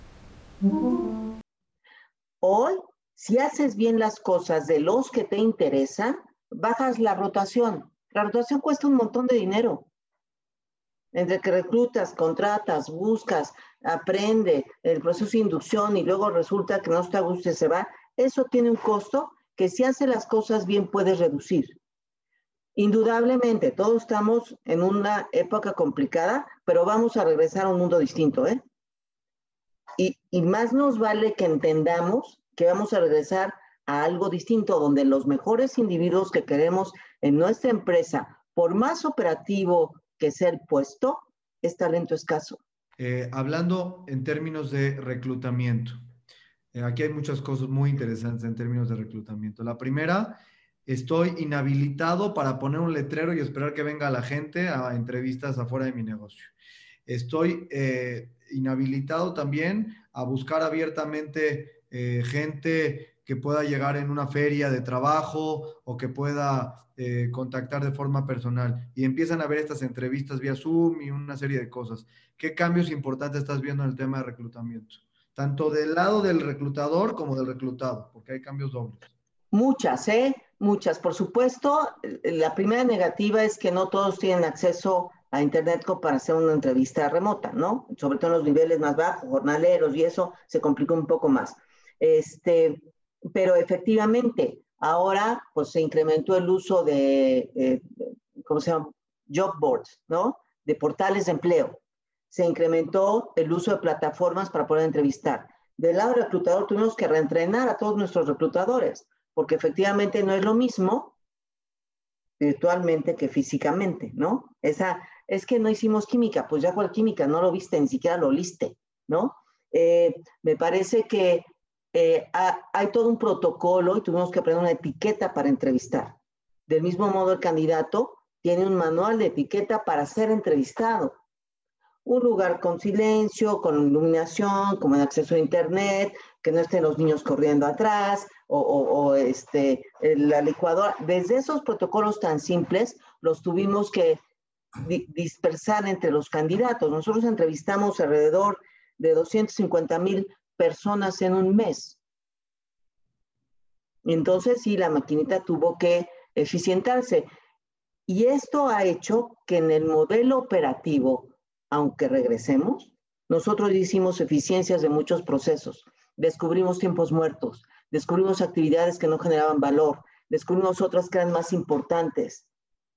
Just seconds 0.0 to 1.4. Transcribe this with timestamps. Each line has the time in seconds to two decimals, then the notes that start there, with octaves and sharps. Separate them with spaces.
0.61 G3
0.71 D#4
0.81 B3
0.91 F4
1.01 A3